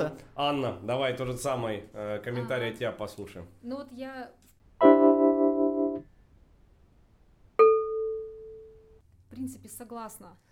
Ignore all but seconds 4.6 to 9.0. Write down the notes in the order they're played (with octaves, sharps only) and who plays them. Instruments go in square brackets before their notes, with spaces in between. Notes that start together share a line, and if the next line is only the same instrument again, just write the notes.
[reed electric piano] D4 E4 G4 C5 E5 B5
[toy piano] A4